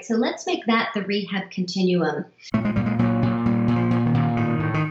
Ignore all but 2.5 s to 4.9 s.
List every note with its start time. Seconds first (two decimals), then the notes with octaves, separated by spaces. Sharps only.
2.54 A#2 A3
2.65 G#3
2.76 A#2 G3
2.86 G#3
2.99 A#2 F#3
3.22 A#2
3.46 A#2 G3
3.68 A#2
3.76 F3
3.91 A#2
4.06 D#3
4.14 A#2
4.37 A2 D#3
4.60 A2
4.74 D#3